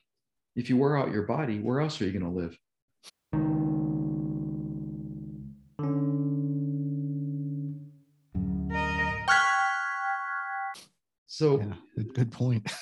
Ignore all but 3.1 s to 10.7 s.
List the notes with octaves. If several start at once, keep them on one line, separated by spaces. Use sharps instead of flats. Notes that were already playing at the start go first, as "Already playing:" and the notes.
C#2 D#3
D3 C#4
D1 F#2
A#4 D#5
G5 C#6 F6 F#6 G#6 B6